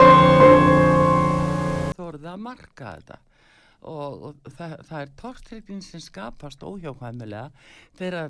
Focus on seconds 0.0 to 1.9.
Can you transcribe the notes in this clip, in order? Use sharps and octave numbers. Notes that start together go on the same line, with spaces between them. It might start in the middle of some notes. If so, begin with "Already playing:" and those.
Already playing: F2 D3 F3 C5 C#5 C6
F2 D3 F3 C5 C6